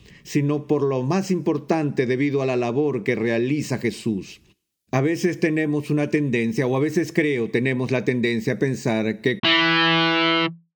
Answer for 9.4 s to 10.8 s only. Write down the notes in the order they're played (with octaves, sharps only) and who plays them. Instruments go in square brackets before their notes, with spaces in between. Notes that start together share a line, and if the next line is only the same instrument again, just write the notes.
[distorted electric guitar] E3